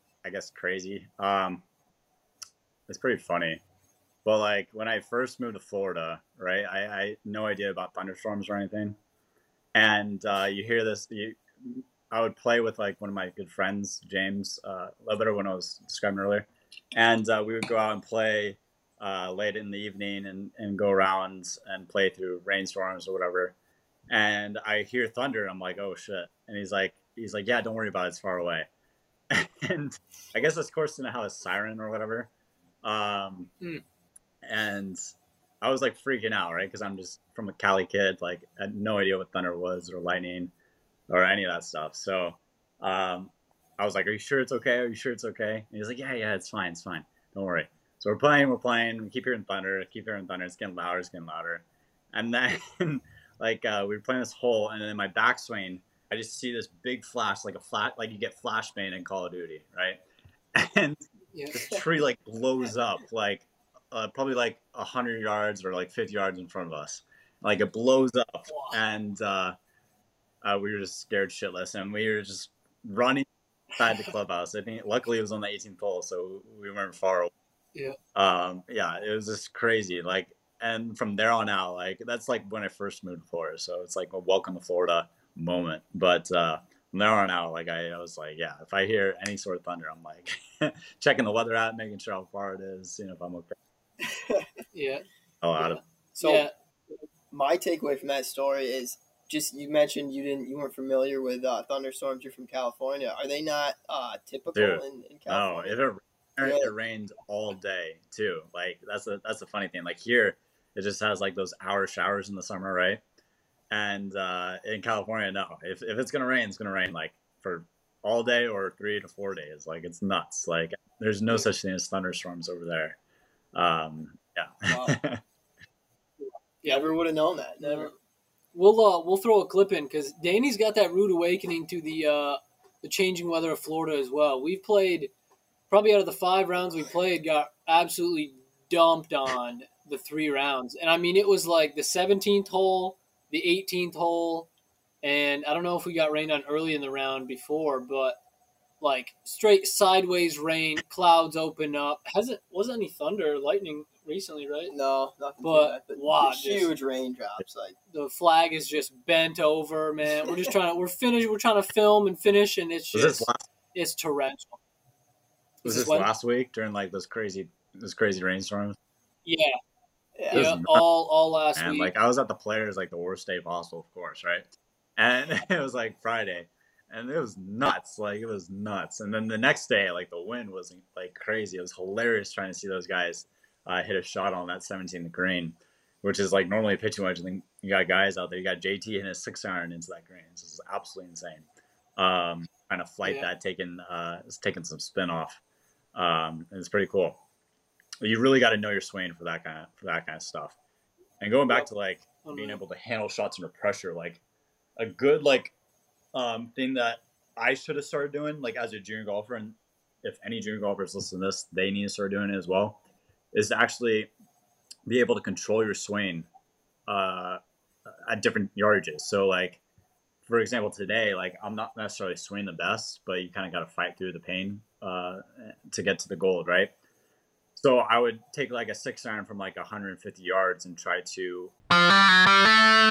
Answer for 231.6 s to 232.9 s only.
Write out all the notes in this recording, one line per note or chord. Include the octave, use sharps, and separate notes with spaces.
F3
G3
F#3
G3
A3